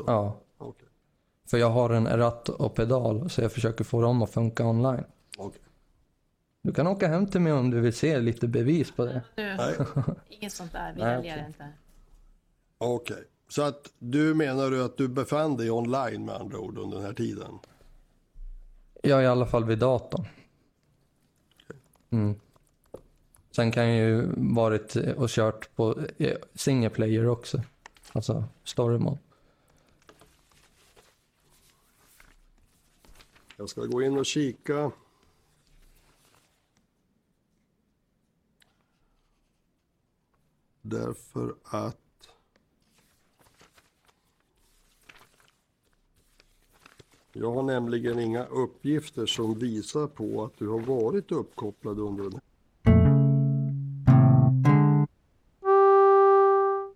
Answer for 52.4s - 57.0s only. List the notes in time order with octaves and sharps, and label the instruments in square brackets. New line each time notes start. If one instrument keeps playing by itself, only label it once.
[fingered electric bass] F2 A#2 [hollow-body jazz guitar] A3
[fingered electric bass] C#3
[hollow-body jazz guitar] D#2 A2 [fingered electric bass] C3 C4
[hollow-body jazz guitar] D3 G#3
[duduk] G4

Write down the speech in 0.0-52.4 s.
Ja, Okej. för jag har en ratt och pedal så jag försöker få dem att funka online. Okej. Du kan åka hem till mig om du vill se lite bevis på det. Nu, Nej. inget sånt där. Vi Nej, väljer okej. inte. Okej. Så att du menar du att du befann dig online med andra ord under den här tiden? Jag är i alla fall vid datorn. Mm. Sen kan jag ju varit och kört på eh, single player också. Alltså story mode. Jag ska gå in och kika. Därför att jag har nämligen inga uppgifter som visar på att du har varit uppkopplad under den